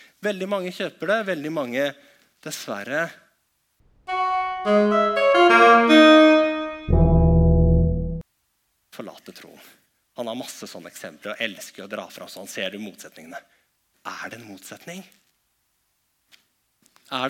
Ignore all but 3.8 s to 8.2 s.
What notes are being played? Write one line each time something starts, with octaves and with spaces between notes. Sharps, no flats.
F#4
G#3
E5
C#5
F4
A#3
D#4
D#1 E3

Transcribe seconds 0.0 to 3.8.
Veldig mange kjøper det, veldig mange dessverre